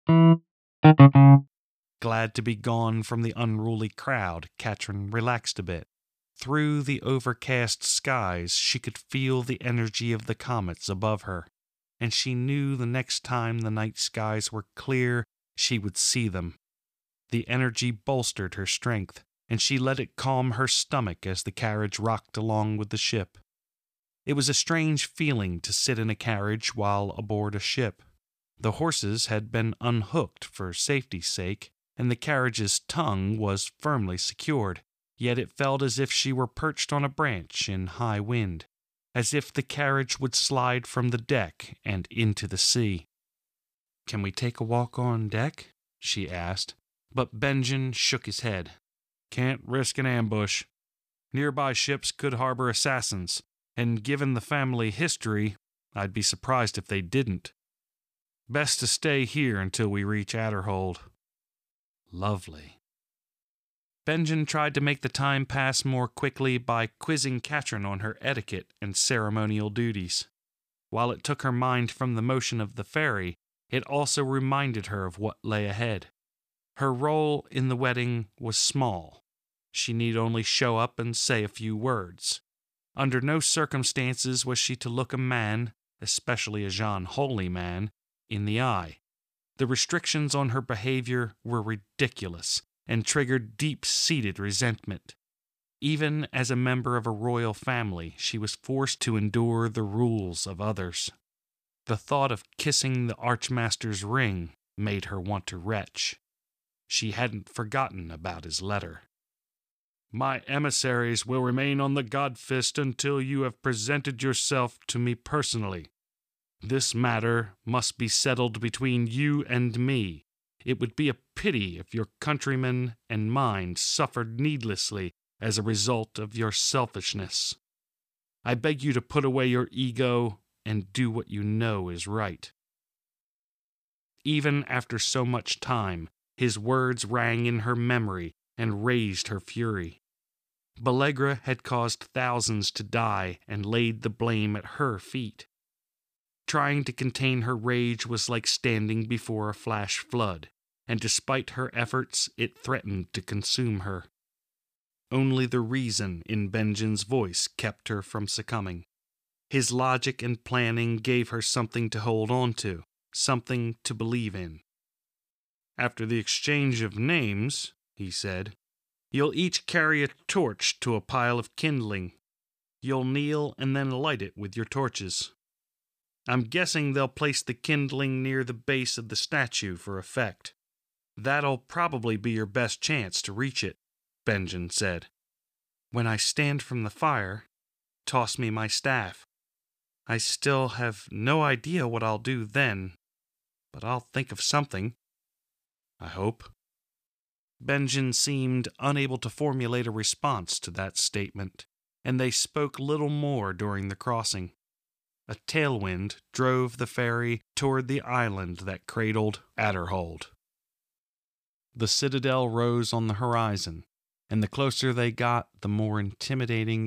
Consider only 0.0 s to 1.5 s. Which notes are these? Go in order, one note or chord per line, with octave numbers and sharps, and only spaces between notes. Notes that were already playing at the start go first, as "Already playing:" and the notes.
E3
D#3
C#3
C#3